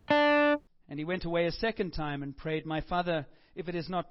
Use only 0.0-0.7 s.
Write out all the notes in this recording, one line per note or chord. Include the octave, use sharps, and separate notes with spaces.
D4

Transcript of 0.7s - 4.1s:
And he went away a second time and prayed, My Father, if it is not